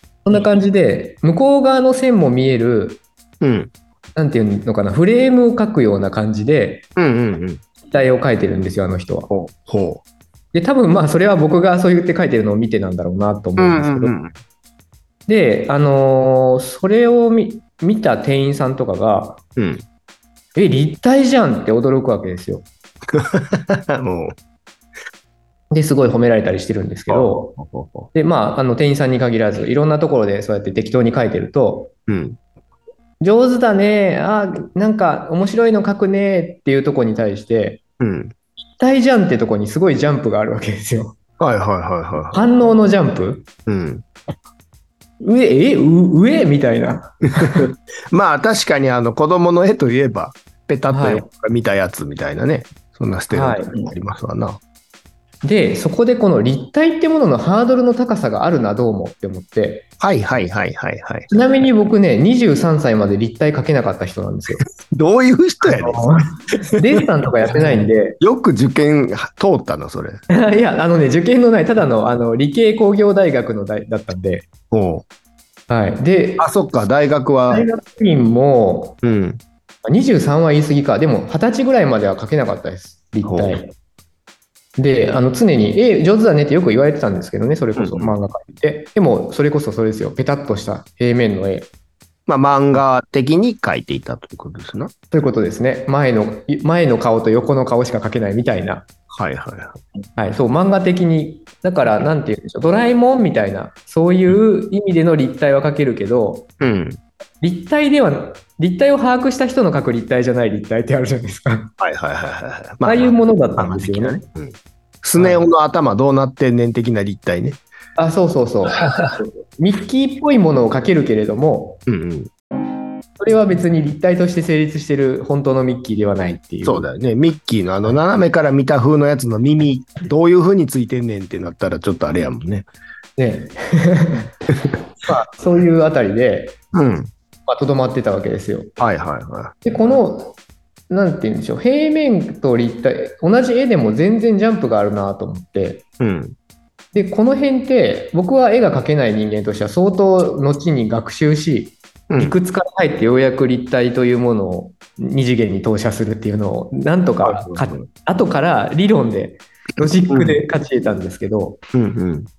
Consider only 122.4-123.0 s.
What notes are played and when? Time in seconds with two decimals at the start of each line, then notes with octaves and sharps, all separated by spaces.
122.51 D#3 G#3 C4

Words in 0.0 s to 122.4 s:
そんな感じで、向こう側の線も見える、うん。なんていうのかな、フレームを描くような感じで、うんうんうん。タイヤを描いてるんですよ、あの人は。ほうほで、多分まあ、それは僕がそう言って描いてるのを見てなんだろうなとう思うんですけど、ん。で、あのーそれを見見た店員さんとかが、うん。え、立体じゃんって驚くわけですよ。もで、すごい褒められたりしてるんですけど、で、まあ、あの店員さんに限らず、いろんなところでそうやって適当に書いてると、ううん。上手だね、あ、なんか面白いの書くねっていうところに対して、うん。立体じゃんってとこにすごいジャンプがあるわけですよ。はいはいはいは反応のジャンプ？いうん上、え、う上みたいな。まあ確かにあの子供の絵といえばペタッはいと見たやつみたいなね、そんなステレオタイプありますわな。で、そこでこの立体ってもののハードルの高さがあるな、どうもって思って、はいはいはいはいはい。ちなみに僕ね、23歳まで立体描けなかった人なんですよ。どういう人やねん。デッサンとかやってないんで、 よく受験通ったのそれ。いや、あのね、受験のない、ただのあの理系工業大学の大だったんで、おうはい。で、あそっか大学は大。学院も、うん 23は言い過ぎか、でも20歳ぐらいまでは描けなかったです、立ほ体。で、あの常に、え、上手だねってよく言われてたんですけどね、それこそうん漫画描いて。でも、それこそそれですよ、ペタッとした平面の絵。まあ漫画的に描いていたということですな。ということですね。前の、前の顔と横の顔しか描けないみたいな。はいはいはい。はい、そう、漫画的に。だから、なんて言うんでしょう、ドラえもんみたいな、そういう意味での立体は描けるけど、うん。立体では、立体を把握した人の描く立体じゃない立体ってあるじゃないですか。はいはいはいはい。ああいうものだったんですよねね。。うん。スネ夫の頭どうなってんねん的な立体ね。あ、そうそうそう。ミッキーっぽいものを描けるけれども、うんうん。